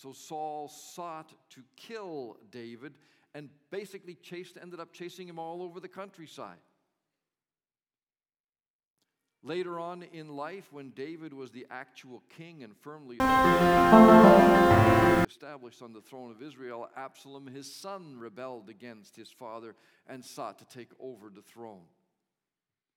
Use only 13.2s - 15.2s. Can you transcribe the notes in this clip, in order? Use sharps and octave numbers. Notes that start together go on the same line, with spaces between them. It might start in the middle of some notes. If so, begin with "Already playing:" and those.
Already playing: C4
C5
F3
F4
C4
A3 C5
F3 A3
G3 F4
C4
F4
A2
C4
F3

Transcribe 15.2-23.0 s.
established on the throne of Israel, Absalom, his son, rebelled against his father and sought to take over the throne.